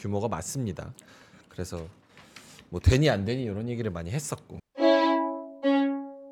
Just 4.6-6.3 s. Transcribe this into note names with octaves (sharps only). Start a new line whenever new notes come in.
C#4 E4
C#4